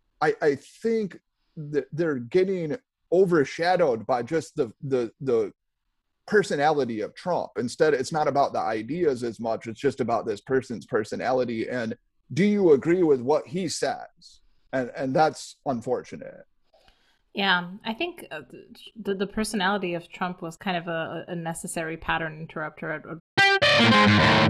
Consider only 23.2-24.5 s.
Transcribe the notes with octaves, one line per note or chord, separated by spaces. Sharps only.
G4
D5 D#5
A2 A#3
G#3 C4
G#2
D#2 A2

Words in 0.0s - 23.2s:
I I think that they're getting overshadowed by just the the the personality of Trump. Instead it's not about the ideas as much it's just about this person's personality and do you agree with what he says? And and that's unfortunate yeah, I think uh, the the personality of Trump was kind of a, a necessary pattern interrupter at, at,